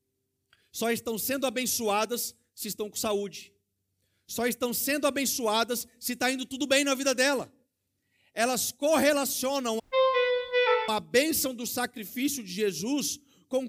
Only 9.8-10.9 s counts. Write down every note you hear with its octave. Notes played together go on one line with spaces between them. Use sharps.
C5
B4
B4
A4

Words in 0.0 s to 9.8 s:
Só estão sendo abençoadas se estão com saúde. Só estão sendo abençoadas se está indo tudo bem na vida dela. Elas correlacionam